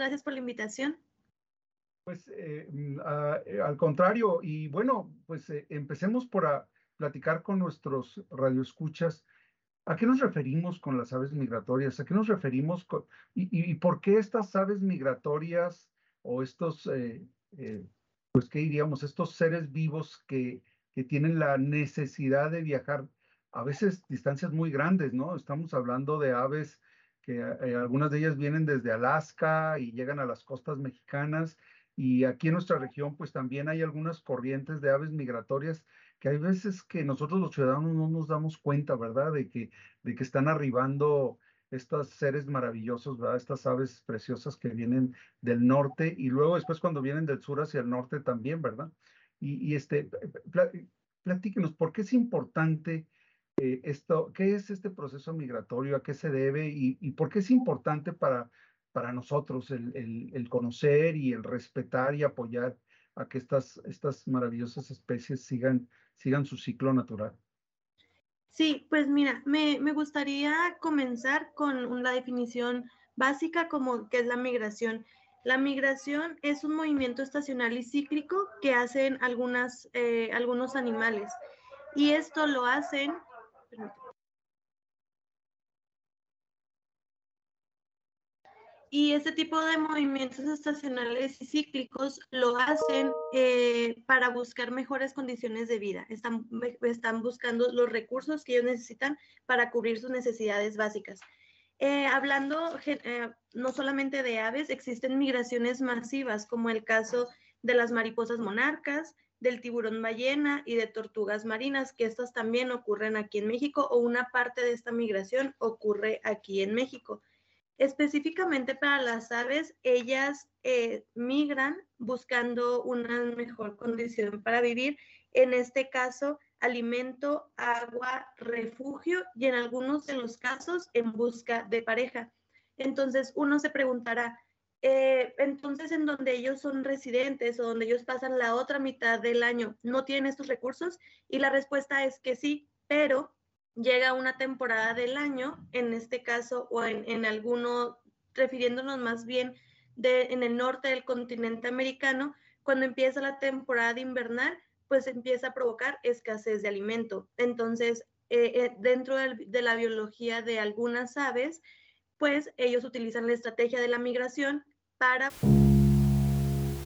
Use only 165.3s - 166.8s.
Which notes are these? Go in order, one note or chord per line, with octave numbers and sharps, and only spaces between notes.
C#2